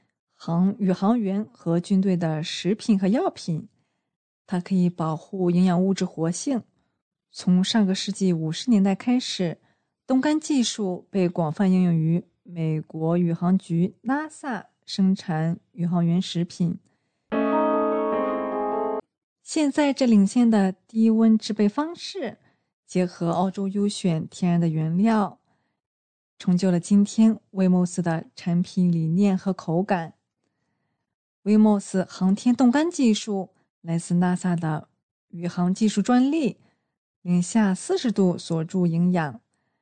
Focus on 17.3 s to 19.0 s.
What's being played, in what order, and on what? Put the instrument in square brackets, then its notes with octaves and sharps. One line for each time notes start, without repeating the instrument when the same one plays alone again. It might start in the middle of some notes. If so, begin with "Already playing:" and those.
[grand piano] A3 C#4 [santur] D#5
[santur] D#4
A4
C#5
[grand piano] G#3 C4 [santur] D#5
[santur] E4
G#4
A3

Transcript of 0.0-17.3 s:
航宇航员和军队的食品和药品。它可以保护营养物质活性。从上个世纪五十年代开始，冻干技术被广泛应用于美国宇航局 NASA 生产宇航员食品。